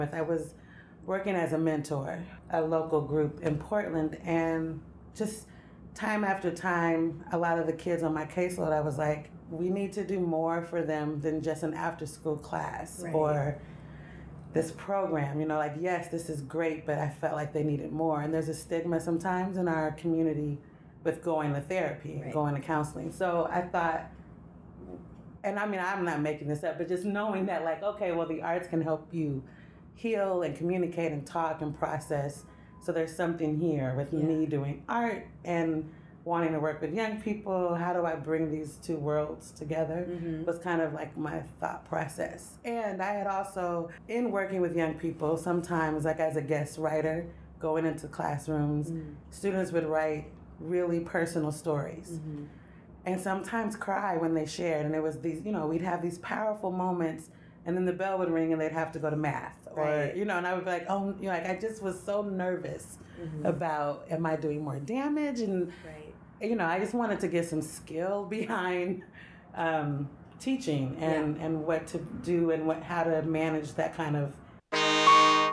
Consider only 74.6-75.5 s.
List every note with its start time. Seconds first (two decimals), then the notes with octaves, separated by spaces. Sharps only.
74.73 D#3 G#3 D#4
75.06 C#6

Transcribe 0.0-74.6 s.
with, I was working as a mentor, a local group in Portland, and just time after time, a lot of the kids on my caseload, I was like, we need to do more for them than just an after school class Right. or this program. You know, like, yes, this is great, but I felt like they needed more. And there's a stigma sometimes in our community with going to therapy, Right. going to counseling. So I thought, and I mean, I'm not making this up, but just knowing that, like, okay, well, the arts can help you heal and communicate and talk and process. So there's something here with Yeah. me doing art and wanting to work with young people. How do I bring these two worlds together? Mhm. Was kind of like my thought process. And I had also, in working with young people, sometimes, like as a guest writer, going into classrooms, students would write really personal stories Mm-hmm. And sometimes cry when they shared. And it was these, you know, we'd have these powerful moments, and then the bell would ring, and they'd have to go to math, or Right. you know, and I would be like, oh, you know, like I just was so nervous about, am I doing more damage? And Right. you know, I just wanted to get some skill behind um, teaching and and what to do and what how to manage that kind of